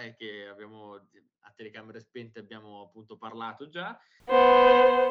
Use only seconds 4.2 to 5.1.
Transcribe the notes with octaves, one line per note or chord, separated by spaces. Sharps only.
B3 C5